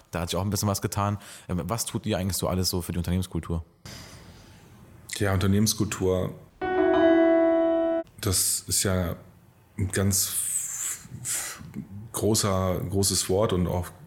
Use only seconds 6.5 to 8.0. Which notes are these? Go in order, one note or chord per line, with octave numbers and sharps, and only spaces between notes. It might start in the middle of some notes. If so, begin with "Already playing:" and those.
F#4
E4
E4